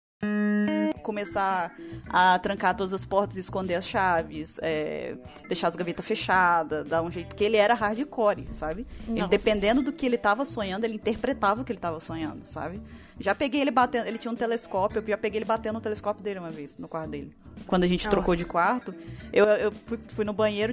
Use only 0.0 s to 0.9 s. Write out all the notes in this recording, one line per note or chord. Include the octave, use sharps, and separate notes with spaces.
G#3
D#4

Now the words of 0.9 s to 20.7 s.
começar a trancar todas as portas, esconder as chaves, é, deixar as gavetas fechadas, dar um jeito. Porque ele era hardcore, sabe? Ele, dependendo do que ele tava sonhando, ele interpretava o que ele tava sonhando, sabe? Já peguei ele batendo, ele tinha um telescópio, eu já peguei ele batendo no telescópio dele uma vez, no quarto dele. Quando a gente Nossa. trocou de quarto, eu, eu fui, fui no banheiro